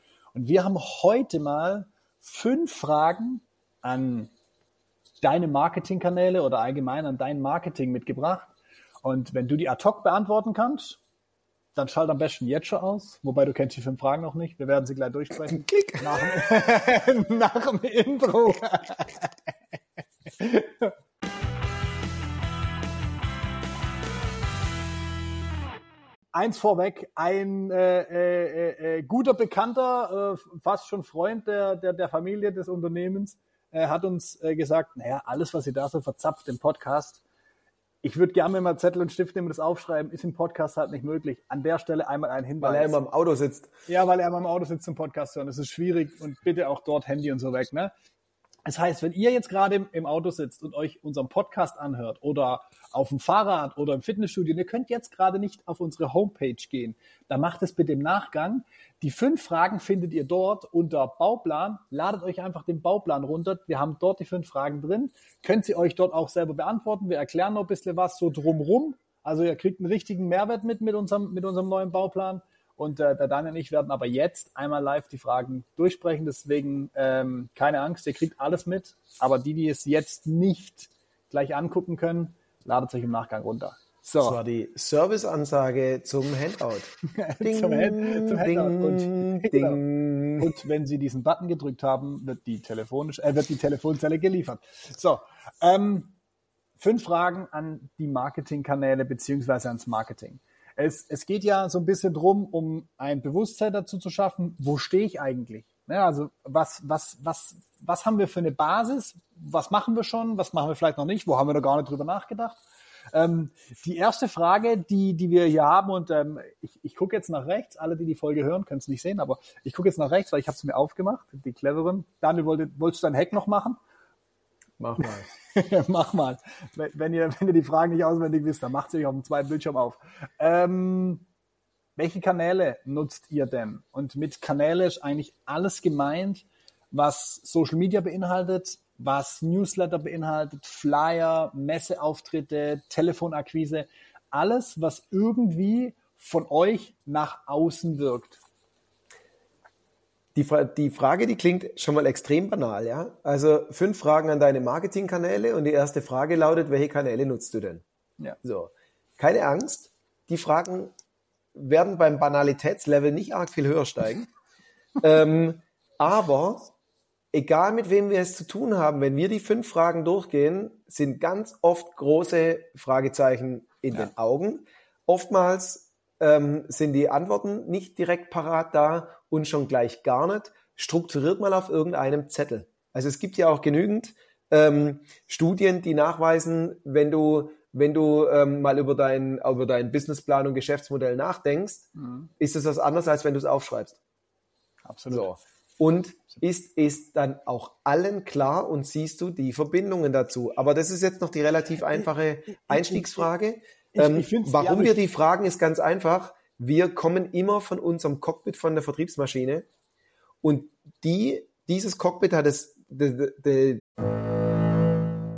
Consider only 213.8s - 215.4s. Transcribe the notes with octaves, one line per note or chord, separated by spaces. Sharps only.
A1 E3